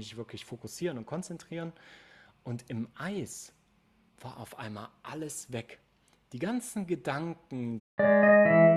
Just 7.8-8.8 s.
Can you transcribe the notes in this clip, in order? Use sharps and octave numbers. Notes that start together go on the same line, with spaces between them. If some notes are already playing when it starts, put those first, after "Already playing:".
G#3 D5
D#5
E3 E5